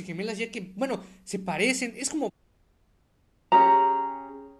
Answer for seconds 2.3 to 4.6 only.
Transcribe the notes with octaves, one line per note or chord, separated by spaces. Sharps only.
C#4 G4 G#4 A#5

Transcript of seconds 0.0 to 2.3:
gemelas, ya que, bueno, se parecen, es como